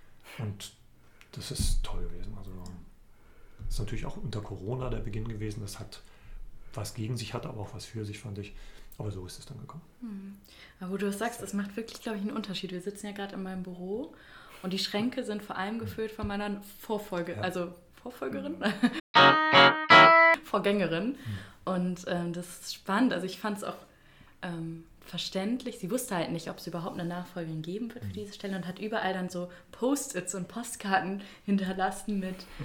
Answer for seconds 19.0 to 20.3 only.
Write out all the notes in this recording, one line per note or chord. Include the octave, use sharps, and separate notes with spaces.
C#3 F#3 A#3 D#4
C#3 F#3 A#3
D#3 F#3 A#3 E4